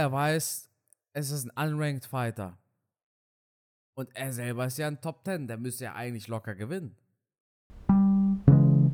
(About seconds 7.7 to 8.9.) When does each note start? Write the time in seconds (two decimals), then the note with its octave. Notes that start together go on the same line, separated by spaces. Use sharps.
7.89 G3
8.48 C#3 E3 G#3